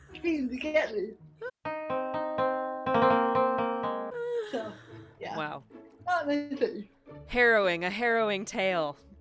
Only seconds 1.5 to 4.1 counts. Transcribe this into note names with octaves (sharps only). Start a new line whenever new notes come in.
D#4
C4
D#4
C4
C4
A#3
C4
A#3
C4
A#3
G#3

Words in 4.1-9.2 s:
So, yeah, Wow. not thing. Harrowing, a harrowing tale.